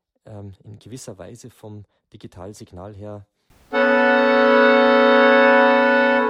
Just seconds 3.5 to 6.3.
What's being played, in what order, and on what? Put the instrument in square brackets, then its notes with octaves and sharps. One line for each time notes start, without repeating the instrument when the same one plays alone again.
[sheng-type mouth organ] B3 C#4 A4 F#5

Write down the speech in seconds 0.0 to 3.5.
ähm, in gewisser Weise vom Digitalsignal her